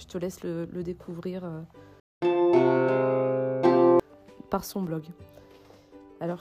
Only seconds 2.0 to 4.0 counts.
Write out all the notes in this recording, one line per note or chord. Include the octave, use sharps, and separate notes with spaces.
F3 A5
C3 F#4
G#3
F3 C4 G4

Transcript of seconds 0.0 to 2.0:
te laisse le, découvrir